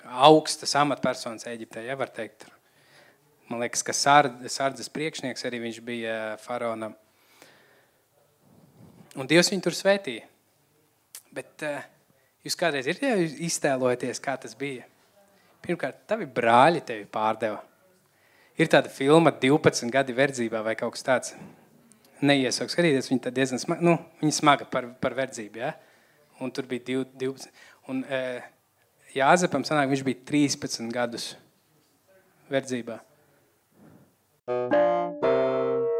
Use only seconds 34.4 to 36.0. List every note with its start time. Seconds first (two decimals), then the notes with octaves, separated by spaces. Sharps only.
34.48 B2
34.71 F3 D4 D5
35.23 C3 A#4 C#5 E5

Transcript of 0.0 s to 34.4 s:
augstas amatpersonas Ēģiptē, ja var teikt. Man liekas, ka sardzes priekšnieks arī viņš bija faraonam. Un Dievs viņu tur svētīja. Bet uh, jūs kādreiz ir iztēlojaties, kā tas bija? Pirmkārt, tavi brāļi tevi pārdeva. Ir tāda filma 12 gadi verdzībā vai kaut kas tāds. Neiesaku skatīties, viņa diezgan smaga, nu, viņa smaga par, par verdzību. Ja? Un tur bija 12. Un, uh, Jāzepam sanāk, viņš bija 13 gadus verdzībā.